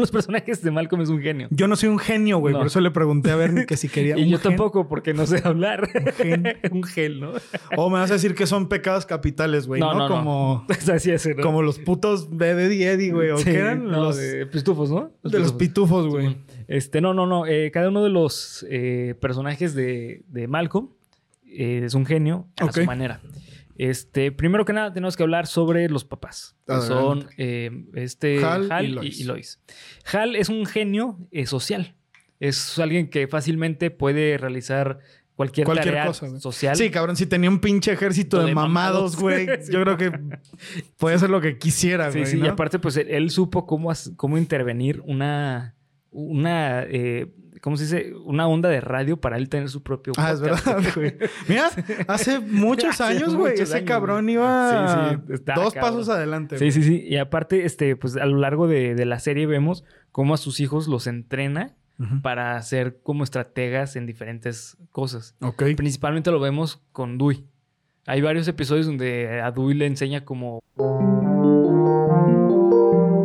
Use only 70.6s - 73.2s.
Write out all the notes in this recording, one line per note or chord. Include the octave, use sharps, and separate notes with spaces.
C3 G#4
G3
D3 G3
D4
D#3 F4
A#4
D#3 F3
A#3
G3 F4
A#4
F3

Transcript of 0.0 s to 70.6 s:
de los personajes de Malcolm es un genio. Yo no soy un genio, güey. No. Por eso le pregunté a ver que si quería Y un yo gen. tampoco, porque no sé hablar. gen. un gel, ¿no? O me vas a decir que son pecados capitales, güey. No, Como, Así es, ¿no? como los putos de Eddie Eddie, güey. ¿O Sí, qué eran? no, los, de pitufos, ¿no? de los pitufos, güey. Este, no, no, no. eh, cada uno de los eh, personajes de, de Malcolm eh, es un genio a su manera. Este, primero que nada, tenemos que hablar sobre los papás. Que son eh, este, Hal Hal, y Lois. y Lois. Hal es un genio eh, social. Es alguien que fácilmente puede realizar cualquier, Cualquier tarea cosa, social. Sí, cabrón. Si tenía un pinche ejército de, De mamados, güey. Sí. Yo creo que puede hacer lo que quisiera, Sí, güey. sí, ¿no? y aparte, pues él, él supo cómo, cómo intervenir una, una, eh, ¿cómo se dice? Una onda de radio para él tener su propio Ah, es podcast. verdad, güey. Mira, hace muchos años, güey. Ese años, cabrón güey. iba Sí, sí, está dos cabrón. pasos adelante. Sí, güey. sí, sí. Y aparte, este, pues a lo largo de, de la serie vemos cómo a sus hijos los entrena para ser como estrategas en diferentes cosas. Ok. Principalmente lo vemos con Dewey. Hay varios episodios donde a Dewey le enseña como